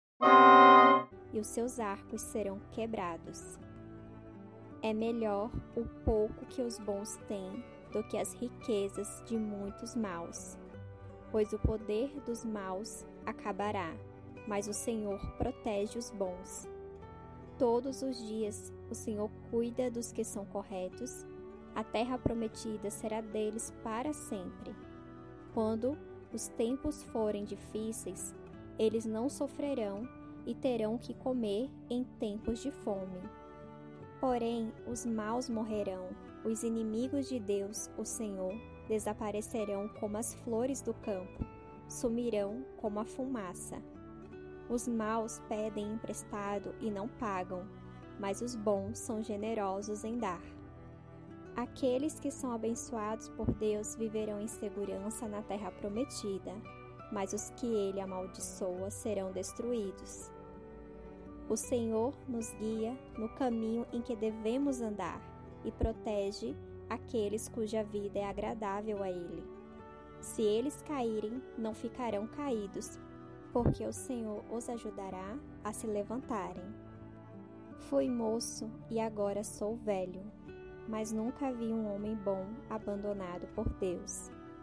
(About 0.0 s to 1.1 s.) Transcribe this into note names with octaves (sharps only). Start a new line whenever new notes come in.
C3 B3 C#4 D#5 C6